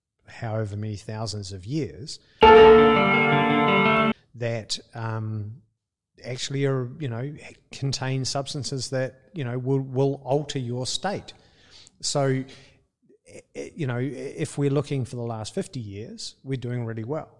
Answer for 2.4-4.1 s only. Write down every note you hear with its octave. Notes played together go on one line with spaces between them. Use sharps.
A#3 A4
D3
D3
G3
A#3
D3
D3
G3
A3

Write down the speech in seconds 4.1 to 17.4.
that um, actually are, you know, contain substances that, you know, will, will alter your state. So, you know, if we're looking for the last 50 years, we're doing really well.